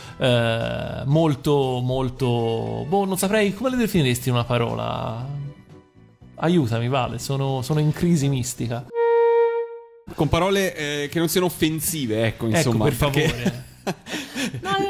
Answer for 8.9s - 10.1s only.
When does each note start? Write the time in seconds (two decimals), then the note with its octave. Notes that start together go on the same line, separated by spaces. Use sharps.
8.91 A#4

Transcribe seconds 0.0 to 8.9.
eh, molto molto... Boh, non saprei come le definiresti in una parola. Aiutami, Vale, sono, sono in crisi mistica.